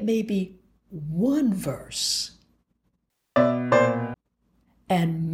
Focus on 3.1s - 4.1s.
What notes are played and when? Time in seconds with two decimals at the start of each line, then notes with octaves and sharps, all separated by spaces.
3.36 B2 D5 E5
3.72 A#2 C5 D5